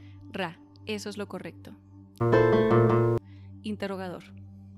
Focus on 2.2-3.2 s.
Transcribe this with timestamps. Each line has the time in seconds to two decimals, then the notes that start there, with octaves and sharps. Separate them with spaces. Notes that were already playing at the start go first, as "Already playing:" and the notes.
Already playing: A#2
2.32 E4 A4 C5
2.52 A3
2.71 A#2
2.89 A#2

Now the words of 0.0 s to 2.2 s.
Ra, eso es lo correcto.